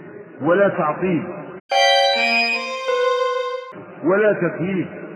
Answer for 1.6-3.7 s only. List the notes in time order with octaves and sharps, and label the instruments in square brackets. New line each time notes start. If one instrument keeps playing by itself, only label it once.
[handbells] C#5 F5 G5 [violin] G6 B6
[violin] A#3 D#7 [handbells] D7
[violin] C5
[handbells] B4